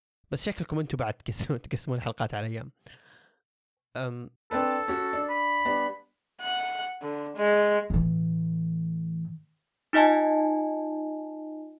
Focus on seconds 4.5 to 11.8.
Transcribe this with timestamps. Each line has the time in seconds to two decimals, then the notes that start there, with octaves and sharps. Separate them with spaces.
4.51 C4 D4 A4 B4
4.88 C#4 F#4
5.13 D4
5.30 B5
5.65 G3 B3 D4
6.41 F#5
7.02 D3
7.36 G#3
7.90 A2 E3
9.93 D#4 F4 D#5 G#5 A5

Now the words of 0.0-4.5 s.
بس شكلكم أنتم بعد تقسمون تقسمون الحلقات على أيام. أم